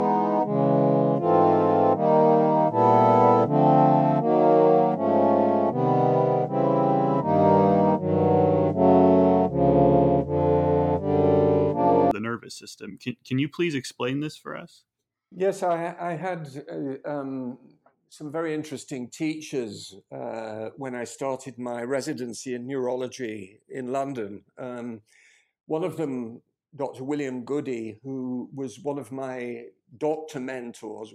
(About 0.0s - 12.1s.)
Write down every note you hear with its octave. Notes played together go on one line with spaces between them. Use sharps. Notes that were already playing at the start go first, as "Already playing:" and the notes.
Already playing: E3 G#3 B3 D#4
C#3 E3 G#3
G#2 E3 A3 C4 F4
D#3 G3 A#3 D#4
A#2 G3 B3 E4 A4
D3 F3 A3 C4
D#3 F#3 A#3
G#2 F3 A3 C#4
C3 D#3 G3 B3
C#3 E3 G3 C4 E4
G2 D#3 G3 A#3 D#4
G2 D#3 F#3
F#2 C#3 F#3 A3
D2 C#3 F3
F2 D3 F3
F#2 D3 G3
F#2 C#3 F3 A#3 D4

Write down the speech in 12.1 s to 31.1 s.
the Nervous System. Can, can you please explain this for us? Yes, I, I had uh, um, some very interesting teachers uh, when I started my residency in neurology in London. Um, one of them, Dr. William Goody, who was one of my doctor mentors.